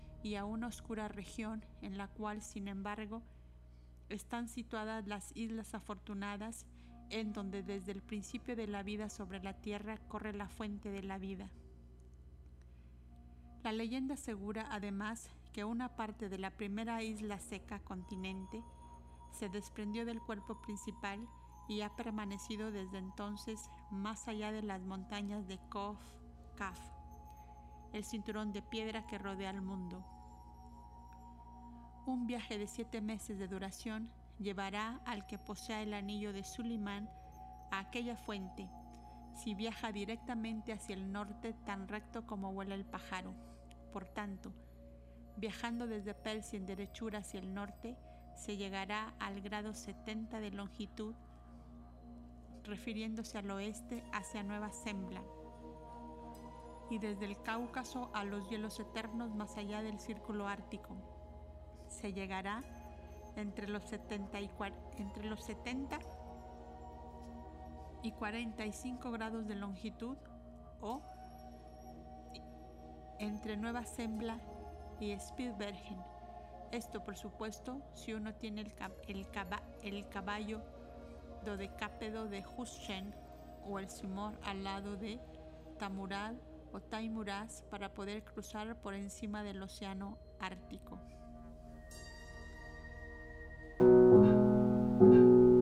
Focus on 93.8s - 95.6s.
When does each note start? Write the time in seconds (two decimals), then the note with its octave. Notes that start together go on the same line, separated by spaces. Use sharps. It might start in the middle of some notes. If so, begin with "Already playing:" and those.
Already playing: B2 F#3 B3 D#4
94.11 B2 G#3 D#4
95.00 B2 F#3 B3 G#4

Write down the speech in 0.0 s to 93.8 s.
y a una oscura región en la cual, sin embargo, están situadas las Islas Afortunadas, en donde desde el principio de la vida sobre la tierra corre la fuente de la vida. La leyenda asegura además que una parte de la primera isla seca continente se desprendió del cuerpo principal y ha permanecido desde entonces más allá de las montañas de Kof Kaf, el cinturón de piedra que rodea el mundo. Un viaje de siete meses de duración llevará al que posea el anillo de Sulimán a aquella fuente, si viaja directamente hacia el norte tan recto como vuela el pájaro. Por tanto, Viajando desde Persia en derechura hacia el norte, se llegará al grado 70 de longitud, refiriéndose al oeste hacia Nueva Zembla, y desde el Cáucaso a los hielos eternos más allá del círculo ártico. Se llegará entre los 70 y, entre los 70 y 45 grados de longitud o entre Nueva Zembla y Spitzbergen. Esto, por supuesto, si uno tiene el, caballo dodecápedo de Huschen o el Simor al lado de Tamurad o Taimuraz para poder cruzar por encima del océano Ártico.